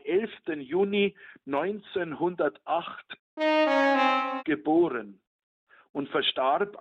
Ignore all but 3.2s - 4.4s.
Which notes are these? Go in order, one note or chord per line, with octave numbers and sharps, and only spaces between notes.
D#4
C#4
C4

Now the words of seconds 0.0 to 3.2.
11. Juni 1908